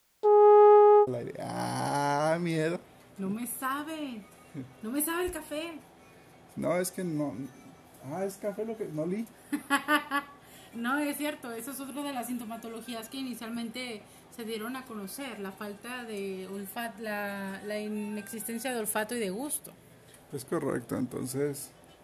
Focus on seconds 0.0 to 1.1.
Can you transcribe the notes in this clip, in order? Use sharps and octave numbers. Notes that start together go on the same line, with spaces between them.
G#4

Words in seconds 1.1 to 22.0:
el aire. ¡Ah, miedo! No me sabe. No me sabe el café. No, es que no. Ah, es café lo que. No li. No, es cierto, eso es otra de las sintomatologías que inicialmente se dieron a conocer, la falta de olfato, la, inexistencia de olfato y de gusto. Es correcto, entonces,